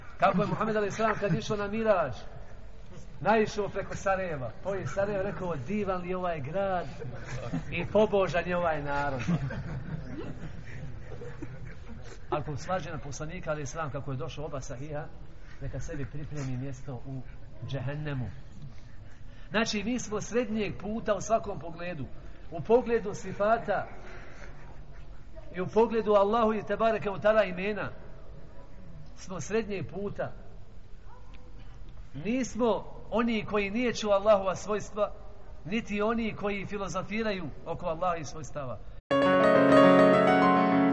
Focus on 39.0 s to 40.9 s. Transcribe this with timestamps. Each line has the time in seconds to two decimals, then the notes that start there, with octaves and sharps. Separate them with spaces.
39.10 C#3 C#5
39.22 C#5
39.26 F#3
39.33 C#5
39.40 A3 D#5
39.55 C#3 C5
39.69 C#3 D#5
39.77 C#5
39.83 F#3
39.99 A3 D#5
40.13 C#3 E5
40.27 C#3 F#5
40.42 F#3 C6
40.57 A3
40.72 C#3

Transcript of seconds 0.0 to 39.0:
Kako je Muhammed Ali Sram kad išao na Mirađ, naišao preko Sarajeva. Po je Sarajevo rekao, divan li ovaj grad i pobožan je ovaj narod. Ako slađe na poslanika Ali Sram kako je došao oba sahiha, neka sebi pripremi mjesto u džehennemu. Znači, mi smo srednjeg puta u svakom pogledu. U pogledu sifata i u pogledu Allahu i Tebareke u tada imena smo srednjeg puta. Nismo oni koji nije Allahova svojstva, niti oni koji filozofiraju oko Allaha i svojstava.